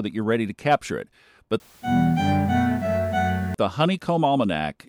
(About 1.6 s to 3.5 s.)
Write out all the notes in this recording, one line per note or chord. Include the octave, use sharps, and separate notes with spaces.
E2 B2 G3 F#5
F#2 D3 G3 G5
B2 A3 F#5
F#2 F#3 A3 E5
F#2 F#3 A3 F#5